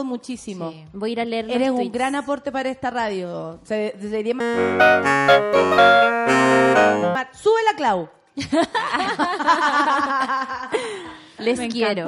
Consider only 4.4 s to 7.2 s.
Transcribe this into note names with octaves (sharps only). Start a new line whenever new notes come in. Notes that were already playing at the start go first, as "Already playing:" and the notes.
Already playing: A#3
F#2
A#3 D#5 F#5
C#3
G#3 C#5 F5
F#2 A#4 C#5
D#5
A#3 C#5 F5
A#3
C3
A#3
G#2 D#5 F#5
F3